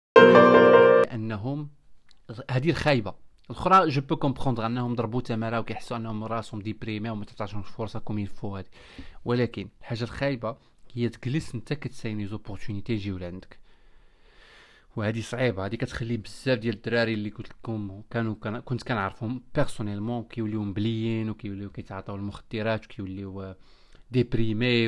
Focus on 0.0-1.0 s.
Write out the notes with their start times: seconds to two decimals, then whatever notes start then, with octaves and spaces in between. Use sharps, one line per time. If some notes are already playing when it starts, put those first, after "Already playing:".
0.16 B2 F#3 A#4 C5
0.35 C5 D5
0.54 A#4 C5
0.73 A#4 C5